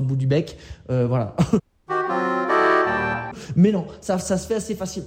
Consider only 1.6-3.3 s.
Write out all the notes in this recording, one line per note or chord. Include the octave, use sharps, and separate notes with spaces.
D#3 F#4 G4
F#3 C4 F4
E4 F#4 G4 A4 D5 D#5
D#2 A#2 G3 A#3 G5 A5